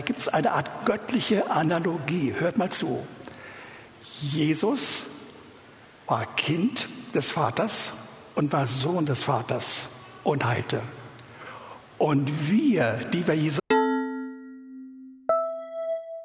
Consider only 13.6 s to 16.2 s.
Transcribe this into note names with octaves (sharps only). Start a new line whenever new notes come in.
C4 A4
E5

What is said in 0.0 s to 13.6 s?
gibt es eine Art göttliche Analogie. Hört mal zu. Jesus war Kind des Vaters und war Sohn des Vaters und heilte. Und wir, die wir Jesus